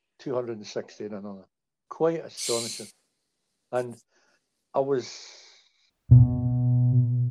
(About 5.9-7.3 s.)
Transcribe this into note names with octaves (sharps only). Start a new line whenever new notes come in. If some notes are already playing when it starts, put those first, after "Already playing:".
B2